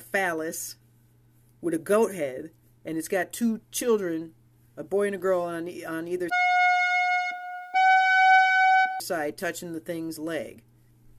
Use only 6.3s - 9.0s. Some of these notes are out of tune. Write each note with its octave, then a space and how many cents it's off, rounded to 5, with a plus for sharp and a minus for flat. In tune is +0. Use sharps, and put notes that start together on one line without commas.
F#5 -40
F#5 +35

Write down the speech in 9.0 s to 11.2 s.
side, touching the thing's leg,